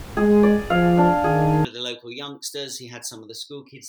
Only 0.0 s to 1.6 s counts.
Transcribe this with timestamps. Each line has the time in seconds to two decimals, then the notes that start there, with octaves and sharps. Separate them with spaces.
0.16 G#3 G#4
0.43 D5
0.70 F3 F5
0.98 D4
1.24 D#3 G#4